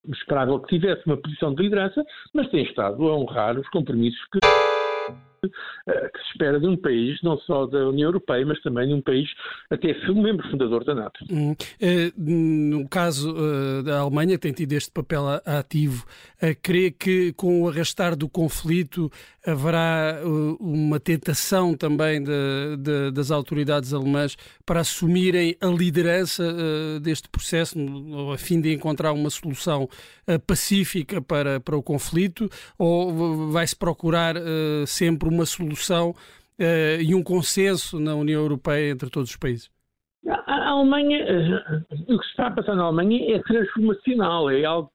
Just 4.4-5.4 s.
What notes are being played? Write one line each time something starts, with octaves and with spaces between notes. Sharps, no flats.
G#4 A4 B4 D5 F5 G5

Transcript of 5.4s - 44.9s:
uh, que, se espera de um país, não só da União Europeia, mas também de um país até um membro fundador da NATO. Hum. Uh, no caso uh, da Alemanha, que tem tido este papel ativo, crê que com o arrastar do conflito haverá uma tentação também de, de, das autoridades alemãs para assumirem a liderança deste processo, a fim de encontrar uma solução pacífica para, para o conflito ou vai-se procurar uh, sempre uma solução uh, e um consenso na União Europeia entre todos os países? A Alemanha, eh, o que se está a passar na Alemanha é transformacional, é algo